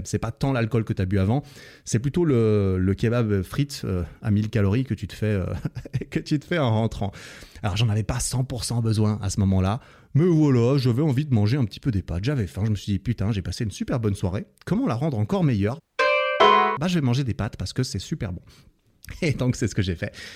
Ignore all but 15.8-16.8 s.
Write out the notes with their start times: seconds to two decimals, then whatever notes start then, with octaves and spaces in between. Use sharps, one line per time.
15.99 C5 D5
16.40 G#3 A3 F#4 B4 E5 C6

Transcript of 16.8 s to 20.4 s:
Bah je vais manger des pâtes parce que c'est super bon. Et donc c'est ce que j'ai fait.